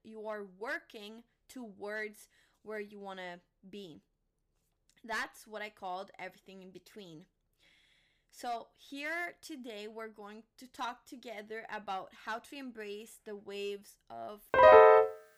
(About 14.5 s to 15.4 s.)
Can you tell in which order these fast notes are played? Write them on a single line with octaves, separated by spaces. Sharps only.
C5 B5 D#5 F#5 A4